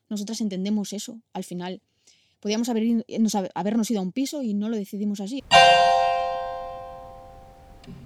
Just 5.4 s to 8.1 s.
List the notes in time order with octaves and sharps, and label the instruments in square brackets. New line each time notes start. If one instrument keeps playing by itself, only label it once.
[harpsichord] C5 F5 G5 A#5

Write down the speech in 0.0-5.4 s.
Nosotras entendemos eso. Al final, podíamos haber, ido- nos- habernos ido a un piso y no lo decidimos así.